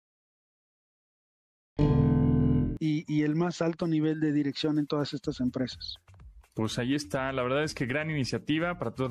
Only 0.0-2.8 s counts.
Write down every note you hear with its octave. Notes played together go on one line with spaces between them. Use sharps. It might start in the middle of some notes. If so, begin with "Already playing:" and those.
E1 B1 D3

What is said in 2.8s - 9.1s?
y, el más alto nivel de dirección en todas estas empresas. Pues ahí está, la verdad es que gran iniciativa para todos